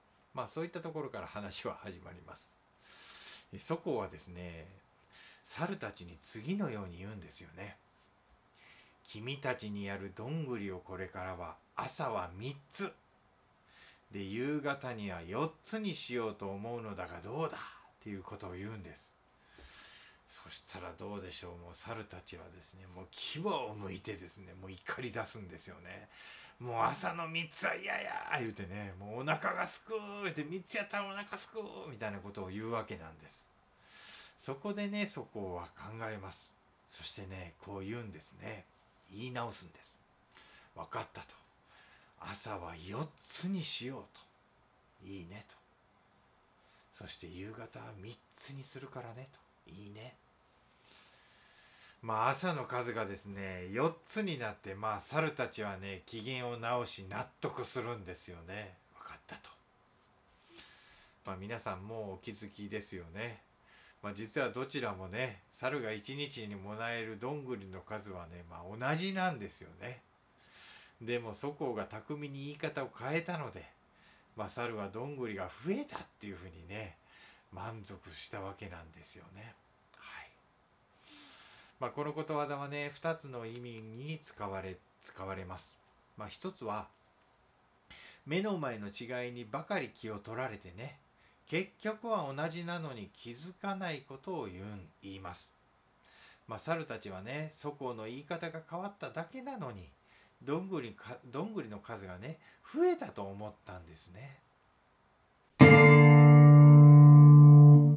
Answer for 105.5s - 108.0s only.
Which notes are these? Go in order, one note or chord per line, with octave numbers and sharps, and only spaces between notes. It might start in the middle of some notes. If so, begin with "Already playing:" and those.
D3 A#3 A4 F5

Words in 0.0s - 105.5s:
まあそういったところから話は始まります。え祖公はですね、猿たちに次のように言うんですよね。君たちにやるどんぐりをこれからは朝は3つ。で、夕方には4つにしようと思うのだがどうだっ ていうことを言うんです。そしたらどうでしょう。もう猿たちはですねもう牙をむいてですねもう怒り出すんですよね。もう朝の3つは嫌や言うてねもうお腹がすくーって3つやったらお腹すくーみたいなことを言うわけなんです。そこでねそこは考えます。そしてねこう言うんですね。言い直すんです。分かったと。朝は4つにしようと。いいねと。そして夕方は3つにするからねと。いいね。まあ朝の数がですね4つになってまあ猿たちはね機嫌を直し納得するんですよね。分かったと。まあ皆さんもうお気づきですよね。まあ実はどちらもね猿が1日にもらえるどんぐりの数はねまあ同じなんですよね。でも祖公が巧みに言い方を変えたのでまあ猿はどんぐりが増えたっていうふうにね満足したわけなんですよね。まあこのことわざはね2つの意味に使われ使われます。まあ一つは目の前の違いにばかり気を取られてね結局は同じなのに気づかないことを言うん言います。まあ猿たちはね祖公の言い方が変わっただけなのにどんぐりかどんぐりの数がね増えたと思ったんですね。